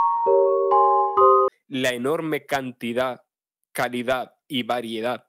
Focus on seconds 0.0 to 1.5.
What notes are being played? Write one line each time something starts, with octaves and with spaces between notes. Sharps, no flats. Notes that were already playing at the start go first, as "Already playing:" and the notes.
Already playing: A#5 C#6
G4 A#4 C#5
G#5 C6
G4 C5 C6 D#6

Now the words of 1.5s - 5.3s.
la enorme cantidad, calidad y variedad